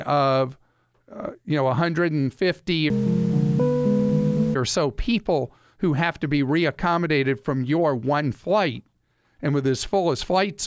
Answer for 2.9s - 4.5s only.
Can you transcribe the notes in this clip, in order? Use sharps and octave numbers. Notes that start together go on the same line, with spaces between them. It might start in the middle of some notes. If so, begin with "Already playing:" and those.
Already playing: C3 G#3 A#4
F3
D3
B3 B4
G#3
D#3
A3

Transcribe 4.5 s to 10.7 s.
or so people who have to be reaccommodated from your one flight. And with as full as flights